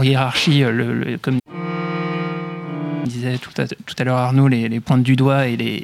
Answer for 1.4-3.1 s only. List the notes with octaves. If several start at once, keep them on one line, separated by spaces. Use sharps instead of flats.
D#3 F3
D3 E3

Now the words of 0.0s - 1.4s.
hiérarchie, euh, comme